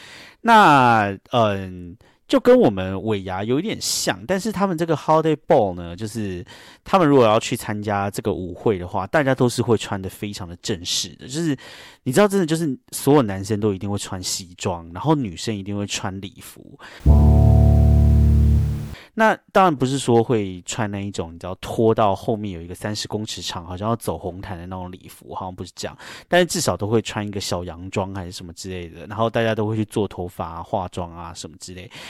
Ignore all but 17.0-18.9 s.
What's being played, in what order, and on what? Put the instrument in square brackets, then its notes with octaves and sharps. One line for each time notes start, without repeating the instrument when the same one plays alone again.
[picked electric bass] D2 A2